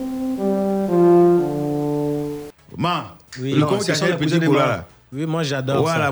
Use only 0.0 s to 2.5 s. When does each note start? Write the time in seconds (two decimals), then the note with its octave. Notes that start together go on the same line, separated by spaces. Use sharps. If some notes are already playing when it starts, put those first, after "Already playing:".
Already playing: C4
0.37 G3
0.88 F3
1.38 D3